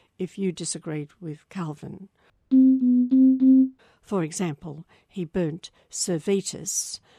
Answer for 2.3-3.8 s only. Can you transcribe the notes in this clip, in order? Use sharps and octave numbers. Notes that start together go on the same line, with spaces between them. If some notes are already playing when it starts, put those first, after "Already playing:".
C4
B3
C4
C4